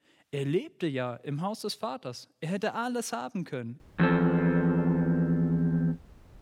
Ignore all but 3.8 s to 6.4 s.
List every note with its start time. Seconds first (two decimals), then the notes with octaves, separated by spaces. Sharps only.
3.99 E2 F3 C4 A4